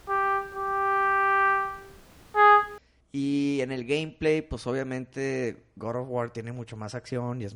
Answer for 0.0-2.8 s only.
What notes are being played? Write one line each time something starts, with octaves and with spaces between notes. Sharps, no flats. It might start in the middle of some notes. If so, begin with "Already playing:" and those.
G4
G4
G#4